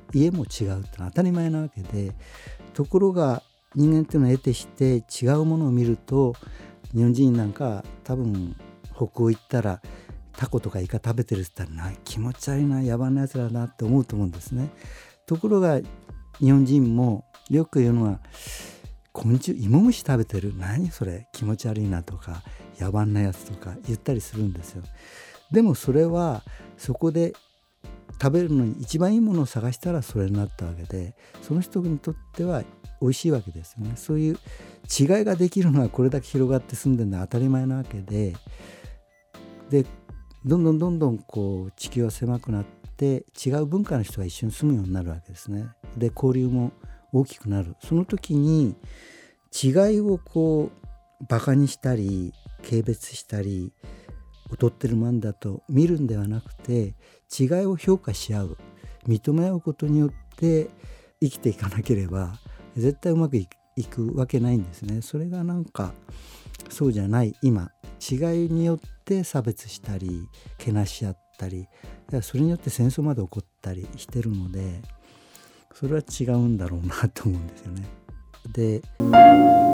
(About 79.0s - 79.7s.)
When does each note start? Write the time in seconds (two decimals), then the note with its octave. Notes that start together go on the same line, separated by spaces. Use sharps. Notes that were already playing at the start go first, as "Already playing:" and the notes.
Already playing: A#2 C#4
79.13 F5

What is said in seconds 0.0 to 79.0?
家も違うってのは当たり前なわけでところが人間っていうのは得てして違うものを見ると日本人なんか多分北欧行ったらタコとかイカ食べてるって言ったらな気持ち悪いな野蛮なやつらだなって思うと思うんですね。ところが日本人もよく言うのは昆虫芋虫食べてる何それ気持ち悪いなとか野蛮なやつとか言ったりするんですよ。でもそれはそこで食べるのに一番いいものを探したらそれになったわけでその人にとっては美味しいわけですよねそういう違いができるのはこれだけ広がって住んでるのは当たり前なわけででどんどんどんどんこう地球は狭くなって違う文化の人が一緒に住むようになるわけですね。で交流も大きくなるその時に違いをこうバカにしたり軽蔑したり劣ってるもんだと見るんではなくて違いを評価し合う認め合うことによって生きていかなければ絶対うまくいくわけないんですね。それがなんかそうじゃない今違いによって差別したりけなし合ったりそれによって戦争まで起こったりしてるのでそれは違うんだろうなと思うんですよね。で